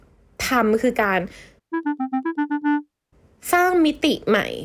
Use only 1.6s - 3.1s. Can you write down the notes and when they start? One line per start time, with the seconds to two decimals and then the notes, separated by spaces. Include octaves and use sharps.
1.73 E4
1.86 D4
2.00 C4
2.13 C4
2.25 E4
2.38 D4
2.51 D4
2.64 D4